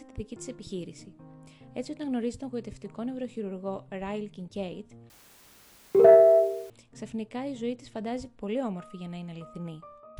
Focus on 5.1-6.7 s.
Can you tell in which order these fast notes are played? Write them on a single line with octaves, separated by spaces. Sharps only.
G4 A#4 E5